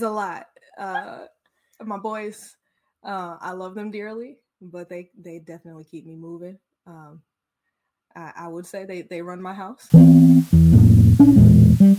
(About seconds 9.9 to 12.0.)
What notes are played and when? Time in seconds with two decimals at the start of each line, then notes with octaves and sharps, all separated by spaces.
9.94 E3 B3 C4
10.53 E2
10.72 C2 F2 A2 A#3
11.19 A#1 C#4 D4
11.36 A1 E2 A#2 G#3
11.80 G3